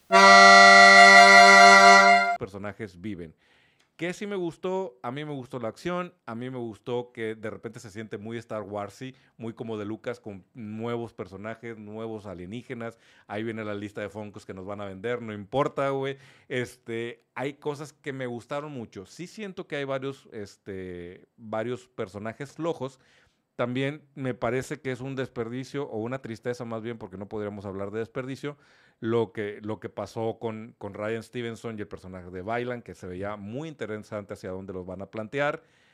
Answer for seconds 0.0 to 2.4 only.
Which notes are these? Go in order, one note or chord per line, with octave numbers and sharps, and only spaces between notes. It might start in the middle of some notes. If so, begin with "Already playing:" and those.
G3 F5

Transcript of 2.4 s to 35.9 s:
personajes viven. ¿Qué sí me gustó? A mí me gustó la acción, a mí me gustó que de repente se siente muy Star Warsy, muy como de Lucas, con nuevos personajes, nuevos alienígenas. Ahí viene la lista de Funkos que nos van a vender, no importa, güey. Este, hay cosas que me gustaron mucho. Sí siento que hay varios, este, varios personajes flojos, también me parece que es un desperdicio o una tristeza más bien, porque no podríamos hablar de desperdicio, lo que, lo que pasó con, con Ryan Stevenson y el personaje de Bailan, que se veía muy interesante hacia dónde los van a plantear.